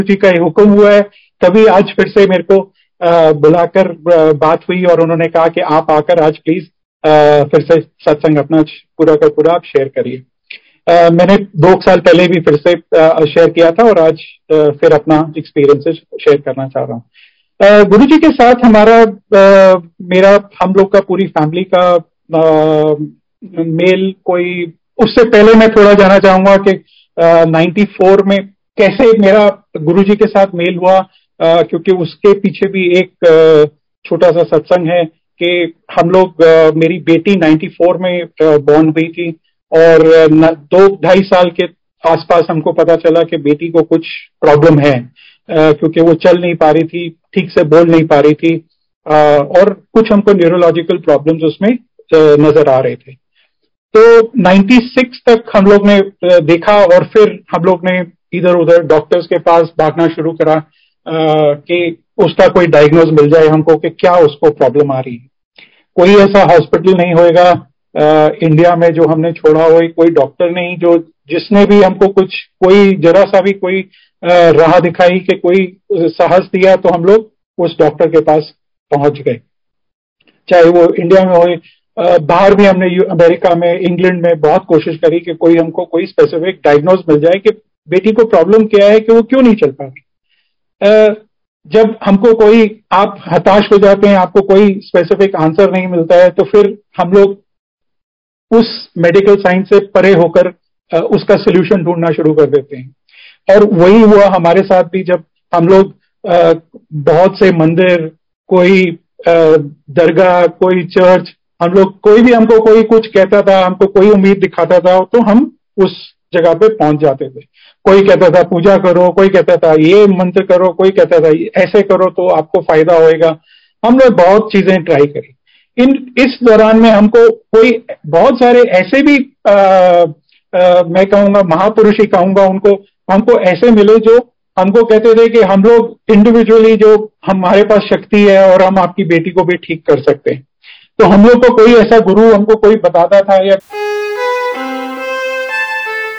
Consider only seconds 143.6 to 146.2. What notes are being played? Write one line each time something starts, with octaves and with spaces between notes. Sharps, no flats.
G#4
B4
C4
C5
A5
A4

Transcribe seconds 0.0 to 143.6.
जी का ही हुक्म हुआ है, तभी आज फिर से मेरे को बुलाकर बात हुई और उन्होंने कहा कि आप आकर आज प्लीज़ फिर से सत्संग अपना पूरा का पूरा आप शेयर करिए। मैंने दो साल पहले भी फिर से शेयर किया था और आज फिर अपना एक्सपीरियंस शेयर करना चाह रहा हूँ। गुरु जी के साथ हमारा आ, मेरा हम लोग का पूरी फैमिली का आ, मेल कोई उससे पहले मैं थोड़ा जाना चाहूँगा कि नाइन्टी फोर में कैसे मेरा गुरु जी के साथ मेल हुआ आ, क्योंकि उसके पीछे भी एक छोटा सा सत्संग है कि हम लोग मेरी बेटी 94 में बॉर्न हुई थी और दो ढाई साल के आसपास हमको पता चला कि बेटी को कुछ प्रॉब्लम है। क्योंकि वो चल नहीं पा रही थी, ठीक से बोल नहीं पा रही थी और कुछ हमको न्यूरोलॉजिकल प्रॉब्लम्स उसमें नज़र आ रहे थे। तो 96 तक हम लोग ने देखा और फिर हम लोग ने इधर उधर डॉक्टर्स के पास भागना शुरू करा कि उसका कोई डायग्नोज मिल जाए हमको कि क्या उसको प्रॉब्लम आ रही है। कोई ऐसा हॉस्पिटल नहीं होएगा इंडिया में जो हमने छोड़ा हो, कोई डॉक्टर नहीं, जो जिसने भी हमको कुछ, कोई जरा सा भी कोई राह दिखाई कि कोई साहस दिया तो हम लोग उस डॉक्टर के पास पहुँच गए। चाहे वो इंडिया में हो बाहर भी हमने अमेरिका में, इंग्लैंड में बहुत कोशिश करी कि कोई हमको कोई स्पेसिफिक डायग्नोज मिल जाए कि बेटी को प्रॉब्लम क्या है कि वो क्यों नहीं चल पा रही। जब हमको कोई, आप हताश हो जाते हैं, आपको कोई स्पेसिफिक आंसर नहीं मिलता है तो फिर हम लोग उस मेडिकल साइंस से परे होकर उसका सोल्यूशन ढूंढना शुरू कर देते हैं। और वही हुआ हमारे साथ भी जब हम लोग बहुत से मंदिर कोई दरगाह कोई चर्च हम लोग कोई भी हमको कोई कुछ कहता था हमको कोई उम्मीद दिखाता था तो हम उस जगह पे पहुँच जाते थे। कोई कहता था पूजा करो कोई कहता था ये मंत्र करो कोई कहता था ऐसे करो तो आपको फ़ायदा होएगा। हमने बहुत चीज़ें ट्राई करी। इन इस दौरान में हमको कोई बहुत सारे ऐसे भी आ, आ, मैं कहूँगा महापुरुष ही कहूँगा उनको हमको ऐसे मिले जो हमको कहते थे कि हम लोग इंडिविजुअली जो हमारे पास शक्ति है और हम आपकी बेटी को भी ठीक कर सकते हैं। तो हम लोग को कोई ऐसा गुरु हमको कोई बताता था या